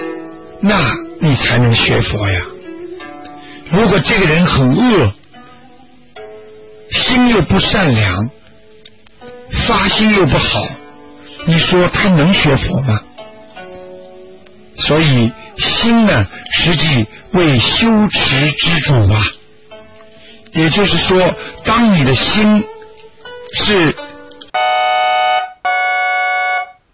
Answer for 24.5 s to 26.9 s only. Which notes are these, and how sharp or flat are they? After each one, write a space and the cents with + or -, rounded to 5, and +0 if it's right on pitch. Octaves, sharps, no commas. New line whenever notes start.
D#5 +0 F#5 +0 A5 +0
C#5 +45 F#5 -15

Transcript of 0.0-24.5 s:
那你才能学佛呀。如果这个人很恶，心又不善良，发心又不好，你说他能学佛吗？所以心呢，实际为修持之主啊。也就是说，当你的心是